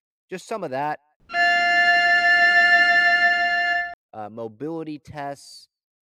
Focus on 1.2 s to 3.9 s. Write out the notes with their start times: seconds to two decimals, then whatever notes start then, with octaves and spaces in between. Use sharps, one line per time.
1.32 F5 A6